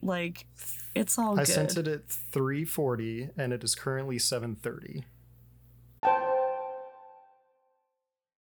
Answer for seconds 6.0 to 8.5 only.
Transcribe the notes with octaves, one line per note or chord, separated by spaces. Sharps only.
C5 G5 A5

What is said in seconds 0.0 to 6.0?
Like it's all I good. sent it at 3:40 and it is currently 7:30.